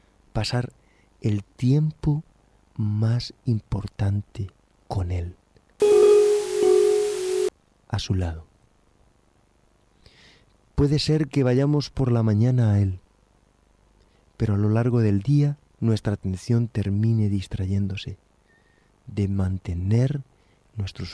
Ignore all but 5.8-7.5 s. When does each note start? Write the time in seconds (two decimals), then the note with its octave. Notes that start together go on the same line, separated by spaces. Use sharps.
5.82 G#4
5.92 F#4
6.03 G#4
6.63 F#4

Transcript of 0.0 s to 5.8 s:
pasar el tiempo más importante con Él,